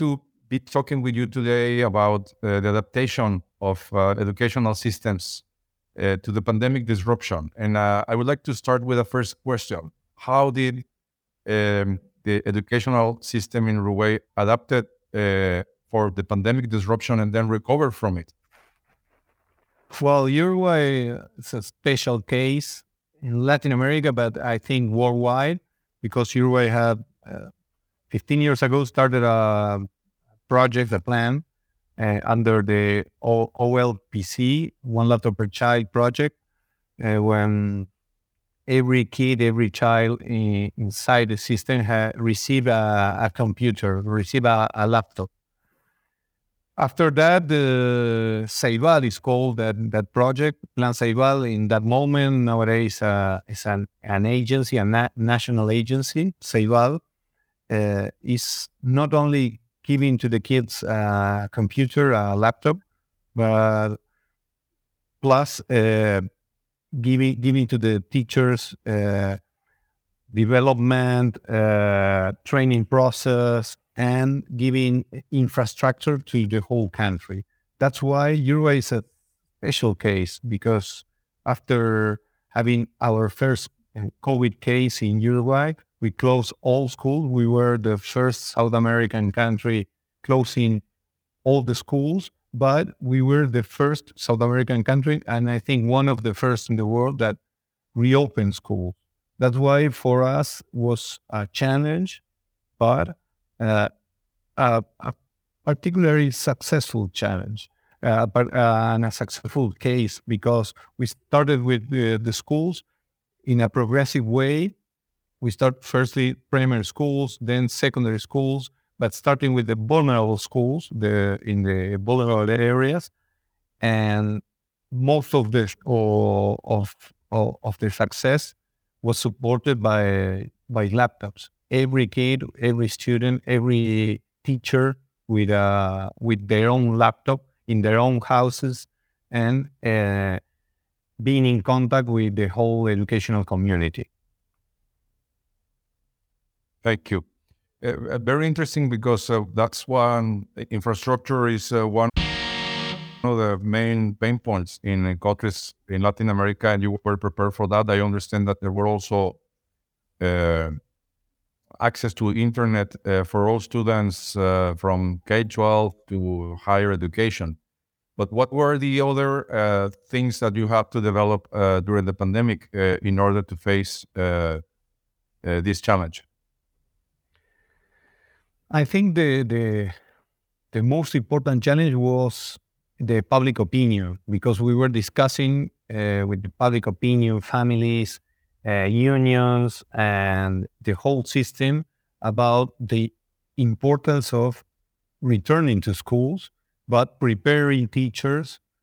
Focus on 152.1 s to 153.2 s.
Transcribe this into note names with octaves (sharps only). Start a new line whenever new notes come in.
D#3 F#3 A#3